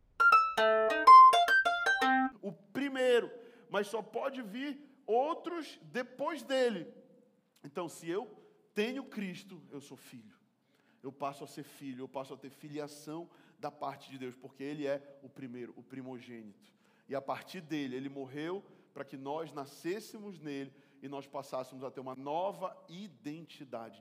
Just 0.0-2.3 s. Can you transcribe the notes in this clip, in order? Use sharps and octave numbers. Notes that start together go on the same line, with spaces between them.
F6
E6
A3
D#4
C6
F5
G6
F5
G5
C4